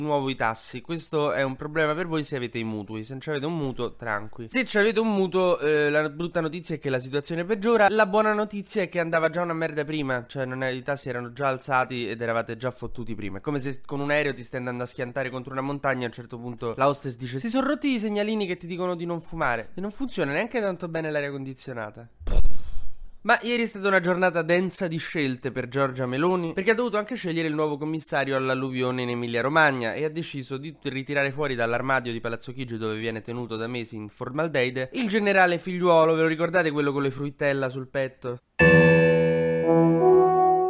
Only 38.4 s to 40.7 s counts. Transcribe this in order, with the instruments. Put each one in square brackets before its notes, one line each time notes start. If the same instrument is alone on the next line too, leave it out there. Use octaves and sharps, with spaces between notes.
[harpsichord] E2 A5
[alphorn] E3
F#4